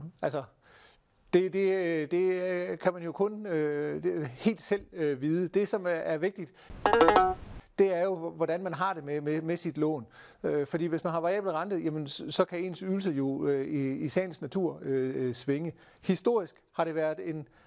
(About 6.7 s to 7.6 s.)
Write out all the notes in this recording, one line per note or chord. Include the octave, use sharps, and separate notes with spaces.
G#3
A#3
E3
G#3
F#3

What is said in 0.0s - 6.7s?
altså det, det, øh, det øh, kan man jo kun øh, det, helt selv øh, vide. Det, som er, er vigtigt,